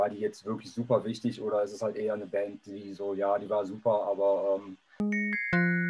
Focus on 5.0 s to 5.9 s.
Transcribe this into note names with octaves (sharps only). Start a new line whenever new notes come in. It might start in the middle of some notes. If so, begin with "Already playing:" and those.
Already playing: G#3
A#6 C#7
G#6 C7
F3 F#6 A#6